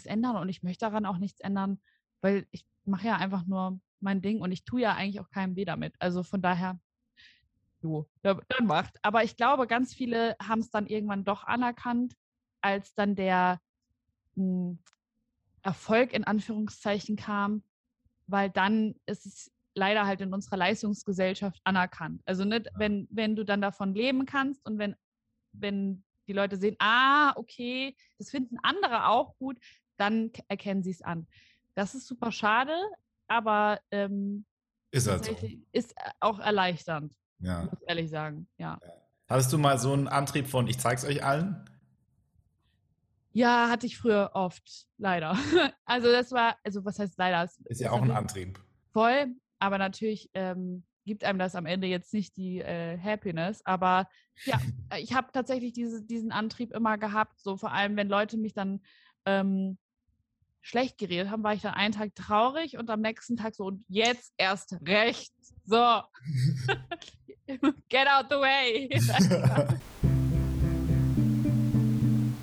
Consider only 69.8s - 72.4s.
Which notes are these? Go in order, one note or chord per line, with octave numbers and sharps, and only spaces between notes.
C2 C3 E3
C2 C3 E3
C2 C3 E3
C2 C3 E3
B2 A3 D4
B2 A3 D4
B2 A3 D4
B2 A3 D4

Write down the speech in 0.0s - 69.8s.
ändern und ich möchte daran auch nichts ändern, weil ich mache ja einfach nur mein Ding und ich tue ja eigentlich auch keinem weh damit. Also von daher, jo, dann macht. Aber ich glaube, ganz viele haben es dann irgendwann doch anerkannt als dann der mh, hm, Erfolg in Anführungszeichen kam, weil dann ist es leider halt in unserer Leistungsgesellschaft anerkannt. Also nicht, wenn, wenn du dann davon leben kannst und wenn, wenn die Leute sehen, ah, okay, das finden andere auch gut, dann erkennen sie es an. Das ist super schade, aber ähm, ist, halt so. ist auch erleichternd, ja. muss ich ehrlich sagen. Ja. Hattest du mal so einen Antrieb von, ich zeig's euch allen? Ja, hatte ich früher oft, leider. Also das war, also was heißt leider? Ist ja auch ein Antrieb. Voll, aber natürlich ähm, gibt einem das am Ende jetzt nicht die äh, Happiness. Aber ja, ich habe tatsächlich diese, diesen Antrieb immer gehabt, so vor allem, wenn Leute mich dann ähm, schlecht geredet haben, war ich dann einen Tag traurig und am nächsten Tag so, und jetzt erst recht. So. Get out the way.